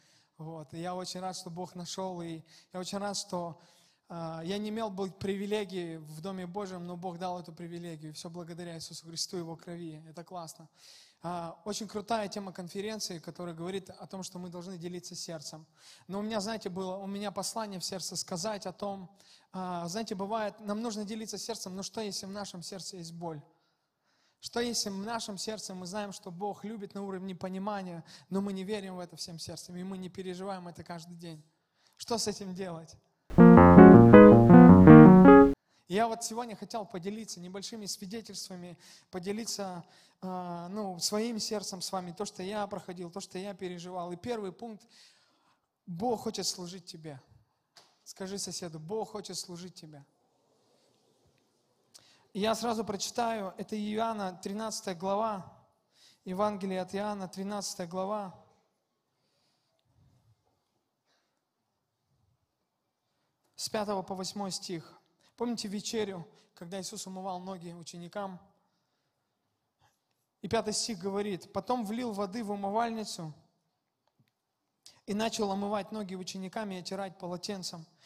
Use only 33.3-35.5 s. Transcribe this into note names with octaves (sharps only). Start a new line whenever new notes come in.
F3 A#3
F2
F3 G#3 C#4 F#4
A#2
G#3 D#4 G#4 B4
A#2
F3 B3
F#2
D#3 A#3
F#3
C#4 G#4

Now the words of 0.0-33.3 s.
Вот, и я очень рад, что Бог нашел, и я очень рад, что э, я не имел бы привилегии в Доме Божьем, но Бог дал эту привилегию, все благодаря Иисусу Христу Его крови, это классно. А, очень крутая тема конференции, которая говорит о том, что мы должны делиться сердцем. Но у меня, знаете, было, у меня послание в сердце сказать о том, а, знаете, бывает, нам нужно делиться сердцем, но что, если в нашем сердце есть боль? Что если в нашем сердце мы знаем, что Бог любит на уровне понимания, но мы не верим в это всем сердцем, и мы не переживаем это каждый день? Что с этим делать?